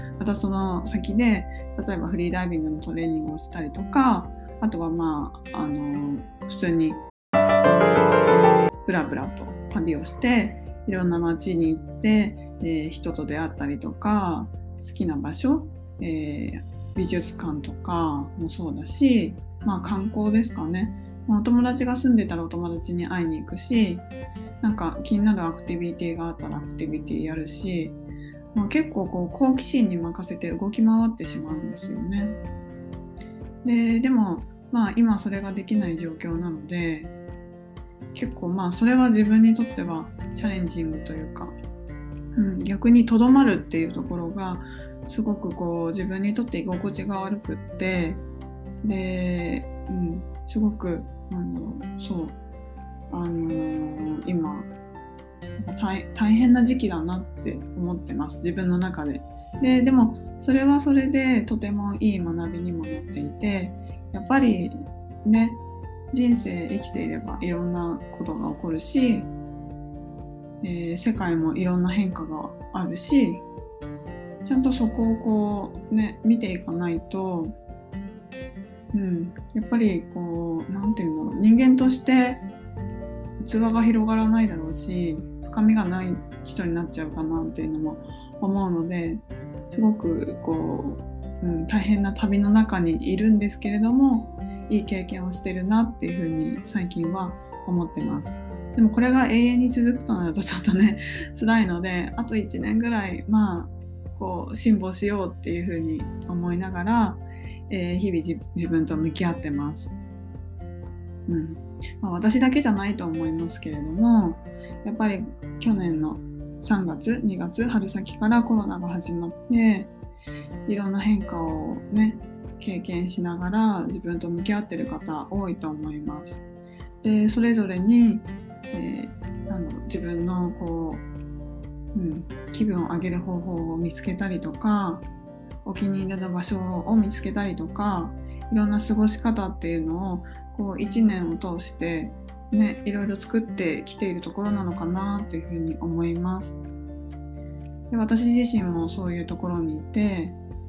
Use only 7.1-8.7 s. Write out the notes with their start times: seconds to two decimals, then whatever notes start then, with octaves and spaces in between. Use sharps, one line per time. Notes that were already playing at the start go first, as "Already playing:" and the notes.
7.33 G2 D5 E5
7.49 D5 E5
7.64 D3 F3 C5 D5
7.80 G#4 A#4
7.96 G2 A4 B4
8.12 A#4 C5
8.27 D3 F3 A4 B4
8.43 G4 A4